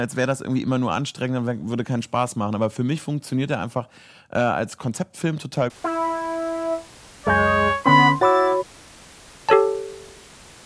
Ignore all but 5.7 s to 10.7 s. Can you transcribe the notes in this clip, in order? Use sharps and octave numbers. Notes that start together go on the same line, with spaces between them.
E4
C#2 F#2 G#3 C#5 G6
D3 B3 C#4 B5 C6
E4 F#4 C#5 F#5 B5 D6 E6 A6
G4 A4 C#5 A5